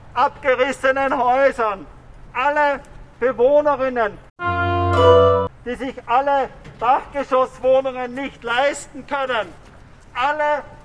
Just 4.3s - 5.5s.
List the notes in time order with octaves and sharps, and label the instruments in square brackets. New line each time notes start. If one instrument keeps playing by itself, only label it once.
[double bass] F#2 [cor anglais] F4
[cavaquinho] B4 E5 [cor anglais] D5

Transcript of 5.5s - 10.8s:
die sich alle Dachgeschosswohnungen nicht leisten können, alle